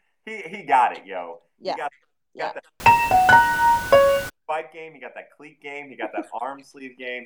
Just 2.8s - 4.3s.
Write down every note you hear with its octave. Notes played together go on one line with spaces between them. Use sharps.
A#5 E7
F#5
A#5 F#6
C#5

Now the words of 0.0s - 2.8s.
he he got it, yo. Yeah. He got, he got Yeah. that